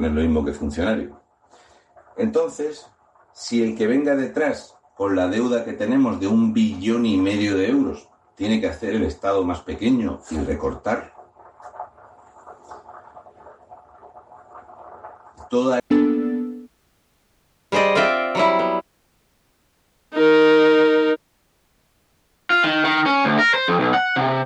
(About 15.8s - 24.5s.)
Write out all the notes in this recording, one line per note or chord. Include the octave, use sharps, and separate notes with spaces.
A#3 B3 D4 A4 E6 A6
G3 G#4 C5 D5 D#5
C4 F4 D5 E5 G5
F#3 G3 E4
B3
D#4 A#4
F4
D#3
D#3
C#4
D2
A#4
C5
F2
B1
F#5
C3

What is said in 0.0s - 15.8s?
no es lo mismo que funcionario. Entonces, si el que venga detrás con la deuda que tenemos de un billón y medio de euros. Tiene que hacer el Estado más pequeño y recortar. Toda